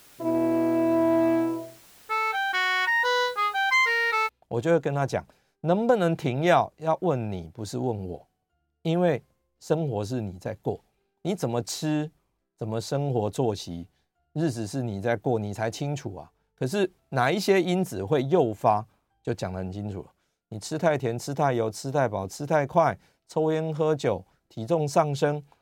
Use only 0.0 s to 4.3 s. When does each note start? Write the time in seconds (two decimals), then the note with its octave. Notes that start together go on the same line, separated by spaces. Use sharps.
0.21 B2 E4
2.10 A4
2.34 G5
2.54 F#4
2.87 A#5
3.04 B4
3.37 G#4
3.54 G5
3.71 C6
3.86 A#4
4.13 A4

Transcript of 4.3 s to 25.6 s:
我就会跟他讲：“能不能停药，要问你，不是问我。”因为生活是你在过，你怎么吃，怎么生活作息，日子是你在过，你才清楚啊。可是哪一些因子会诱发，就讲得很清楚了。你吃太甜、吃太油、吃太饱、吃太快、抽烟喝酒、体重上升，